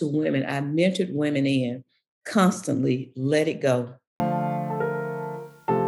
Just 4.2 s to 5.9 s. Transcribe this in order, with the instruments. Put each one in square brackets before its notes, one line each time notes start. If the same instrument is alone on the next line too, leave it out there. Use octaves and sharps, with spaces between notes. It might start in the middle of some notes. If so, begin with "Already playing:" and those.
Already playing: [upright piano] D3 F3 A3 F5
A4
A#4
C3 F3 A3 A4